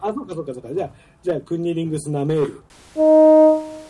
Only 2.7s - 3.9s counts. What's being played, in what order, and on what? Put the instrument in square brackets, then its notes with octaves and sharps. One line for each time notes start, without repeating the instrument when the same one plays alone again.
[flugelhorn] D#4